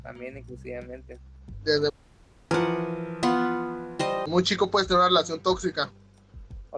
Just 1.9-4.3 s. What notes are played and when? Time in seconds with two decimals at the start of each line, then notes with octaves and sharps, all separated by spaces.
2.51 E3 F3 A#4 F#5
3.23 B3 F4 F#5
3.99 G3 C5 D#5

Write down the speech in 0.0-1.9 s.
también, inclusivamente. Desde